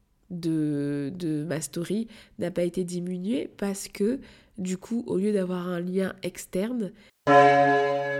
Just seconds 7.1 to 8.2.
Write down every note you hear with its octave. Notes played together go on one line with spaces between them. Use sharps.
C#3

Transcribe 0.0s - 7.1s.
de, de ma story n'a pas été diminuée parce que du coup, au lieu d'avoir un lien externe,